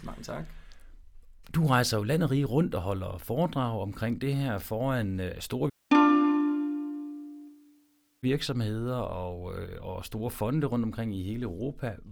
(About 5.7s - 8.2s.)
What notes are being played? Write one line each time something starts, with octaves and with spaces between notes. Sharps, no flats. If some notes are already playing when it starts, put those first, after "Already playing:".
D4 F4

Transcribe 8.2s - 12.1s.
virksomheder og, øh, og store fonde rundt omkring i hele Europa.